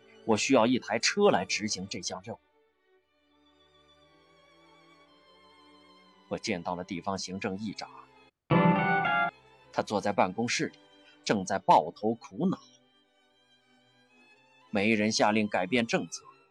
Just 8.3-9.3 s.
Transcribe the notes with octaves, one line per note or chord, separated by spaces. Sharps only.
E3 F3 G3 D4
G4 F#5
F5 G#5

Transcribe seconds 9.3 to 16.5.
他坐在办公室里，正在抱头苦恼。没人下令改变政策，